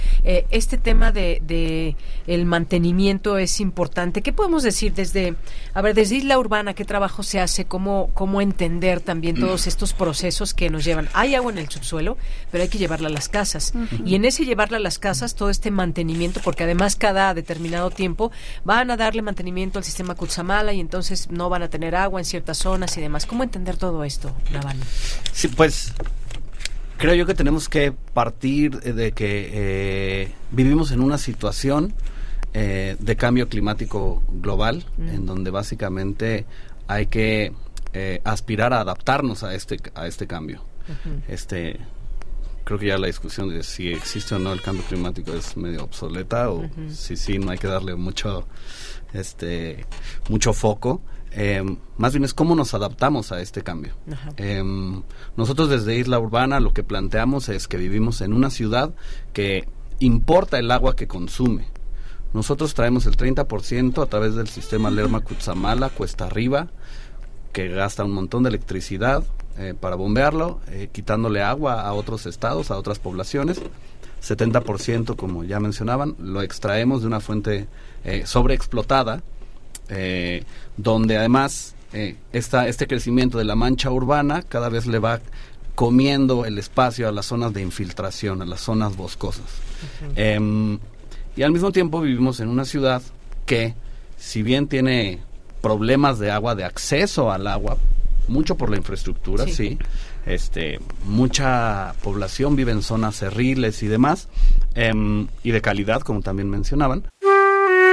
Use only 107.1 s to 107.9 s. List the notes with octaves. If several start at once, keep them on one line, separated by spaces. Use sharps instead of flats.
G4
F#4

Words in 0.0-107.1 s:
eh, este tema de, el mantenimiento es importante. ¿Qué podemos decir desde, a ver, desde Isla Urbana, qué trabajo se hace, cómo, cómo entender también todos estos procesos que nos llevan? Hay agua en el subsuelo, pero hay que llevarla a las casas. Y en ese llevarla a las casas, todo este mantenimiento, porque además cada determinado tiempo van a darle mantenimiento al sistema Cutzamala y entonces no van a tener agua en ciertas zonas y demás. ¿Cómo entender todo esto, Naval? Sí, pues creo yo que tenemos que partir de que eh, vivimos en una situación eh, de cambio climático global, en donde básicamente hay que eh, aspirar a adaptarnos a este a este cambio. Este creo que ya la discusión de si existe o no el cambio climático es medio obsoleta o si sí no hay que darle mucho este mucho foco eh, más bien es cómo nos adaptamos a este cambio. Eh, nosotros desde Isla Urbana lo que planteamos es que vivimos en una ciudad que importa el agua que consume. Nosotros traemos el 30% a través del sistema Lerma Cutzamala, Cuesta Arriba, que gasta un montón de electricidad eh, para bombearlo, eh, quitándole agua a otros estados, a otras poblaciones. 70%, como ya mencionaban, lo extraemos de una fuente sobreexplotada, eh, donde además eh, esta, este crecimiento de la mancha urbana cada vez le va comiendo el espacio a las zonas de infiltración, a las zonas boscosas. Em, y al mismo tiempo vivimos en una ciudad que, si bien tiene problemas de agua, de acceso al agua, mucho por la infraestructura, Sí. sí, este, mucha población vive en zonas cerriles y demás, em, y de calidad, como también mencionaban.